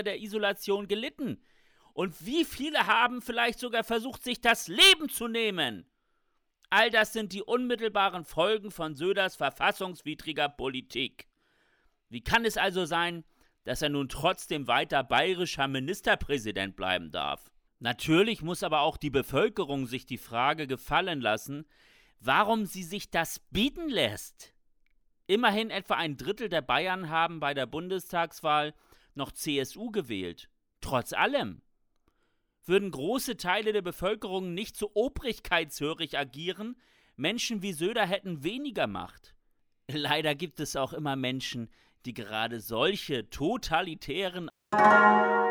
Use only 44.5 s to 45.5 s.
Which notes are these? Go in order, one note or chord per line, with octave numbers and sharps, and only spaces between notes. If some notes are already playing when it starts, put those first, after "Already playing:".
G#3
F#4
G#3
A#4